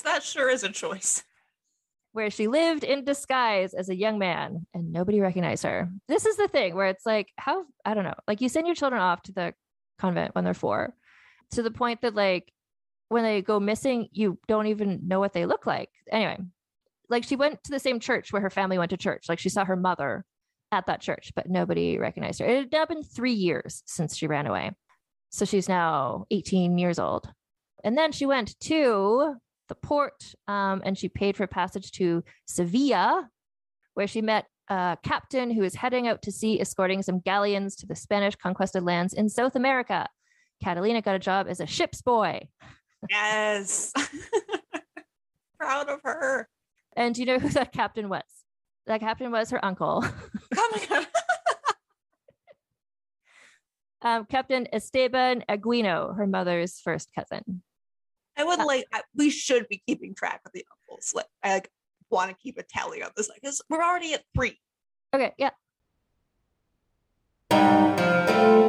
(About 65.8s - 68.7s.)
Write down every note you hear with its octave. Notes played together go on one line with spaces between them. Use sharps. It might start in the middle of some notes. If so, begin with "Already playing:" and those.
G#2 G3 D#4
F3
G3 A3 F4